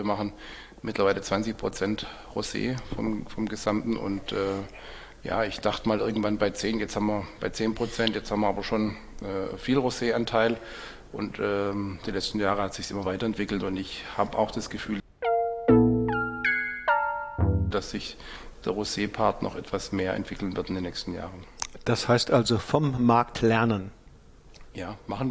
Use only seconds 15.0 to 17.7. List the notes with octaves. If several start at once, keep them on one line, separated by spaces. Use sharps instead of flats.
A#4 F5
A#1 A#2 B3 E4 A4
G#5 F6
F#6 G#6 C7 C#7
D5 A5 A#5 F6
E2 G2 E3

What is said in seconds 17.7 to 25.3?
dass sich der Rosé-Part noch etwas mehr entwickeln wird in den nächsten Jahren. Das heißt also vom Markt lernen. Ja, machen